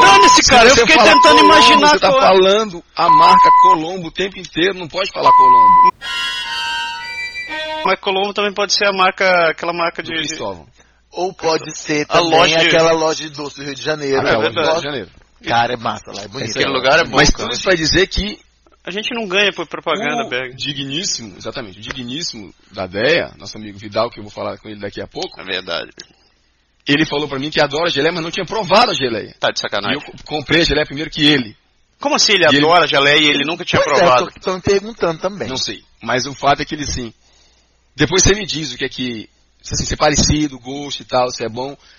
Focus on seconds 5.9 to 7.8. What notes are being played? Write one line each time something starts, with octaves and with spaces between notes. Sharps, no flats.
B5 C6 F6 F#6 G#6 A#6
A#5 E6 F#6 G6
B6 D7
D#4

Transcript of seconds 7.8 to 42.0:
Mas Colombo também pode ser a marca, aquela marca de... Cristóvão. Ou pode ser A também loja de- aquela loja de doce do Rio de Janeiro. Aquela é do Rio verdade. de Janeiro. Cara, é massa lá, é bonito. Aquele lugar é bom, Mas tudo isso pra dizer que A gente não ganha por propaganda, o Berg. digníssimo, exatamente, o digníssimo da DEA, nosso amigo Vidal, que eu vou falar com ele daqui a pouco, É verdade. Ele falou pra mim que adora geleia, mas não tinha provado a geleia. Tá de E sacanagem. eu co- comprei a geleia primeiro que ele. Como assim ele E ele- adora geleia e ele nunca tinha Pois é, provado? tô, tô me perguntando também. Não sei. Mas o fato é que ele sim. Depois você me diz o que é que. Se assim, se é parecido, gosto e tal, se é bom.